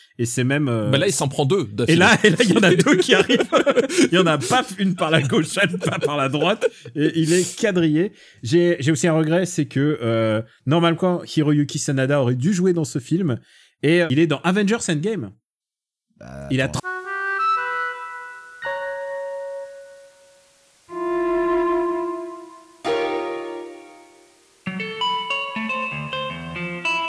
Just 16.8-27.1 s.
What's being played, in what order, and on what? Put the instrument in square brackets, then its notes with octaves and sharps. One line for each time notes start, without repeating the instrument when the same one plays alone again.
[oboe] F#4
G4
E6
B4
[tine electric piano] C#5 A#5 F#6 A#6
[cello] E4 F4
[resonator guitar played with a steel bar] D#4 F4 G4 G#4 A#4 C#5
[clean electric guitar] F#3
A4
B5
C#5
A3
C5
D2
C5
E2
F3
E4